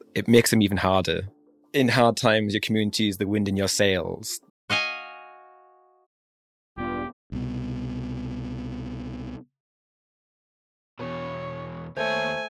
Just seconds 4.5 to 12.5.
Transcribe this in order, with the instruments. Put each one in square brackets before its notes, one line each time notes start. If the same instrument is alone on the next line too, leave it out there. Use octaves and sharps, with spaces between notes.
[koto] F#4 D#5 F5 G#5
[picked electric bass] E1 B3 [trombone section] G2 [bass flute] F4 [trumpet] G4
[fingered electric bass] C2 B2
[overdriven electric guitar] E2 B2 [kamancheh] C#5
[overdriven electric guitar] D#2 C#5 [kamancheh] A3 [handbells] C5 [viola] G#5